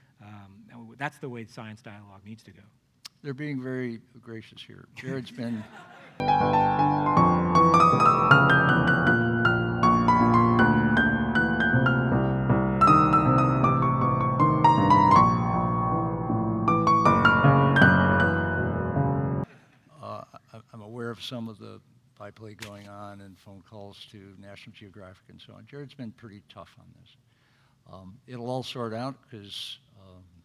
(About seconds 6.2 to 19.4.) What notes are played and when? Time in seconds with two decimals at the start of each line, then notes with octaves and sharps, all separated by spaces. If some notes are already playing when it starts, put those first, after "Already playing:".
Already playing: G1 G5
6.28 G#5
6.40 G1
6.53 A5
6.79 D3 G#5
7.06 C6
7.17 F2 C#6
7.55 E3 C#6
7.74 D6
7.80 D#6
7.93 F1
8.00 D#6
8.06 E6
8.30 C#3 F6
8.50 G6
8.69 E2 F#6
8.88 F#6
9.06 A#2 F#6
9.45 A#1 F6
9.83 A#1 C#6
10.08 B5
10.21 A#2
10.34 C6
10.59 D2 F#6
10.97 D2 G6
11.35 E3 F#6
11.60 G6
11.73 C3
11.86 F6
12.12 C2
12.50 C2
12.81 E6
12.87 D#3 D#6
13.13 E6
13.25 C3
13.38 D#6
13.63 A1 D6
13.82 C#6
14.01 A1 C#6
14.21 C#6
14.40 D#3 C6
14.64 A#5
14.78 G2
14.90 B5
15.11 C6
15.15 A#1 C#6
15.54 A#1
15.92 E3
16.29 A2
16.68 E3 D6
16.87 C#6
17.05 F#1 D6
17.25 F6
17.44 C#3
17.76 G6
17.82 F#2 F#6
18.20 E3 F#6
18.58 E1
18.96 C#3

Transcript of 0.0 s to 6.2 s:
Um, that's the way science dialogue needs to go. They're being very gracious here. Jared's been,